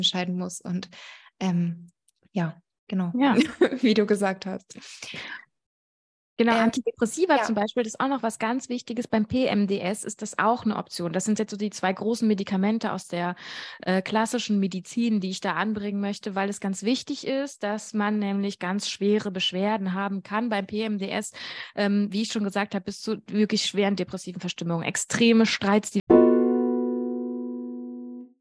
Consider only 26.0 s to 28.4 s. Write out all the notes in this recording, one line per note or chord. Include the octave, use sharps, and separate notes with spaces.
B3 F4 F#4 A4 D#5